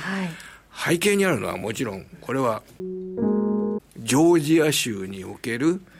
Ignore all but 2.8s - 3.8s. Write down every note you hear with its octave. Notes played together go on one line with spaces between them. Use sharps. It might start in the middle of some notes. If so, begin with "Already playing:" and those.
Already playing: F#3
A#3
G#3
A#3